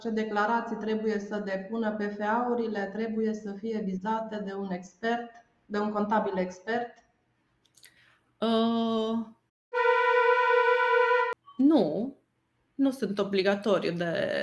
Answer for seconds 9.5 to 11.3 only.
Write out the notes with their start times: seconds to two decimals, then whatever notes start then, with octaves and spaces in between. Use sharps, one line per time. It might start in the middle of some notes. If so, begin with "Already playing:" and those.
9.74 A#4 B4